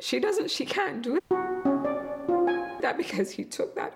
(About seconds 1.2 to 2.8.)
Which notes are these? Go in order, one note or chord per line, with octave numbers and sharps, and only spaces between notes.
F#4
C#4
D5
F4
G#5